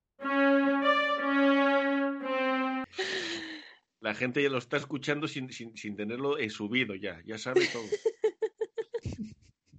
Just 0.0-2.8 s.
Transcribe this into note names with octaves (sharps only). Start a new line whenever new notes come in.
C#4
D5
C#4
C4